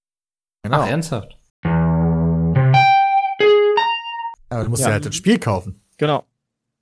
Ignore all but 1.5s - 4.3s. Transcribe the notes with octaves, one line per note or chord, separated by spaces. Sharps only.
E2
C3
G5
G#4
A#5